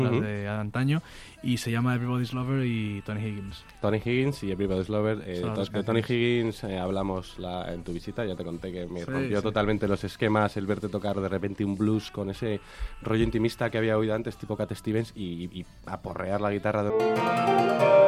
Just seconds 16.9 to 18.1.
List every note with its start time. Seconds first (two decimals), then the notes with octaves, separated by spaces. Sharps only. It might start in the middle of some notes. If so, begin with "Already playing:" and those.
Already playing: A2 A3
17.00 F4
17.16 F3 A#3 D#4 F4
17.27 F4
17.37 A4
17.47 G4
17.58 F4
17.69 D#5
17.79 D#3 G3 D4 D#5